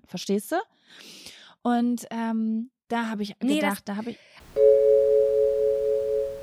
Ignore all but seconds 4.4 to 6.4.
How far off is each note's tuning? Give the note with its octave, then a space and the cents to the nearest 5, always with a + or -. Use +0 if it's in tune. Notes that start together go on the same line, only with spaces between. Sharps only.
A4 -35 C#5 +0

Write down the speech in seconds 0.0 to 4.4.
Verstehst du? Und ähm, da habe ich Nee, das- gedacht, da habe ich.